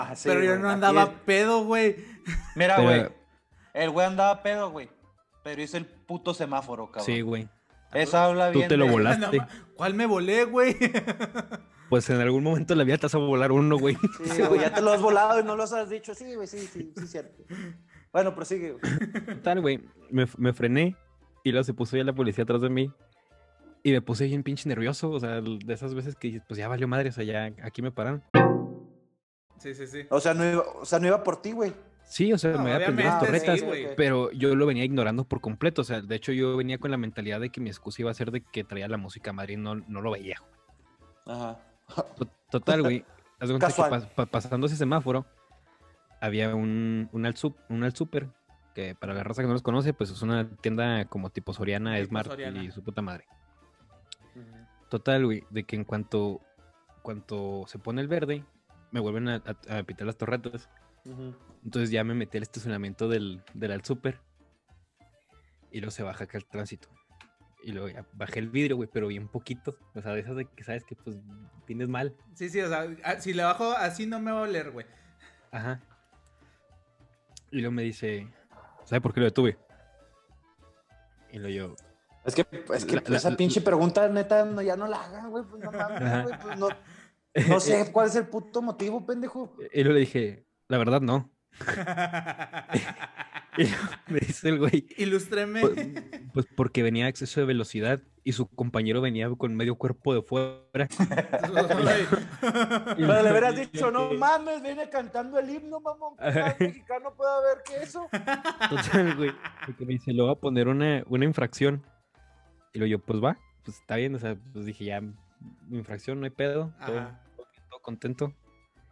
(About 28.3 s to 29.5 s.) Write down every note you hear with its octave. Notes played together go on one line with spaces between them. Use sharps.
B2 D#3 F3 F#3 C4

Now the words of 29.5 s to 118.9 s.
Sí, sí, sí. O sea, no iba, o sea, no iba por ti, güey. Sí, o sea, No, me había aprendido las torretas, sí, pero yo lo venía ignorando por completo. O sea, de hecho, yo venía con la mentalidad de que mi excusa iba a ser de que traía la música a Madrid, no, no lo veía. Ajá. To- Total, güey. Haz cuenta que Casual. pas- pa- pasando ese semáforo, había un, un, al sup- un al super, que para la raza que no los conoce, pues es una tienda como tipo Soriana, Tipo Smart Soriana. y su puta madre. Total, güey, de que en cuanto, cuanto se pone el verde, me vuelven a, a- a pitar las torretas. Entonces ya me metí al estacionamiento del, del al super. Y luego se baja acá el tránsito. Y luego ya bajé el vidrio, güey, pero bien poquito. O sea, de esas de que sabes que pues tienes mal. Sí, sí, o sea, ah, si le bajo así no me va a oler, güey. Ajá. Y luego me dice, ¿sabe por qué lo detuve? Y luego yo, Es que, es que La- esa la- pinche pregunta, neta, no, ya no la hagan, güey. Pues no mames, güey. Pues no, no sé cuál es el puto motivo, pendejo. y luego le dije, la verdad no. Y me dice el güey, Ilústreme. pues, pues porque venía a exceso de velocidad y su compañero venía con medio cuerpo de fuera. Y Pero le hubieras dicho, no mames, viene cantando el himno, mamón. ¿Qué mexicano puede haber que eso? Total, güey. Porque me dice, le voy a poner una, una infracción. Y luego yo, pues va, pues está bien. O sea, pues dije, ya, infracción, no hay pedo. Todo, todo contento.